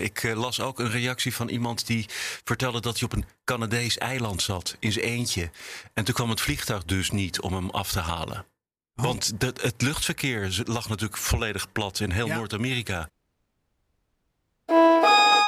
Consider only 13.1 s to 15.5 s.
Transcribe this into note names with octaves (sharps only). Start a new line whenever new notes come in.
E4
G#5 D#6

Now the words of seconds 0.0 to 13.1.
Ik eh, las ook een reactie van iemand die vertelde dat hij op een Canadees eiland zat, in zijn eentje. En toen kwam het vliegtuig dus niet om hem af te halen. Oh. Want de, het luchtverkeer lag natuurlijk volledig plat in heel Noord-Amerika.